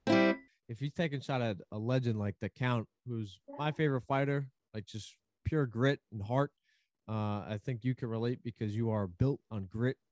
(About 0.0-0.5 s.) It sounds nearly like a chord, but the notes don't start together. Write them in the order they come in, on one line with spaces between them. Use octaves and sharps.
C4 E4 G3